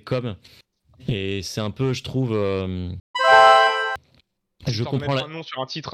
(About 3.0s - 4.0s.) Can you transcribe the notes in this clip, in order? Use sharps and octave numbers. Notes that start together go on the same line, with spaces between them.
A4 C5 E5 G5 B5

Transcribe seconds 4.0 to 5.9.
je comprends la... un nom sur un titre.